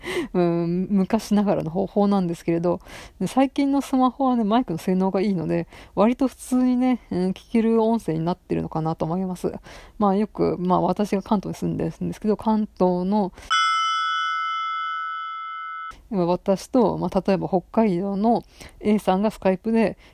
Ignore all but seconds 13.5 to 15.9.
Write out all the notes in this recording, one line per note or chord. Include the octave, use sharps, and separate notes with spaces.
E6 F#6 C7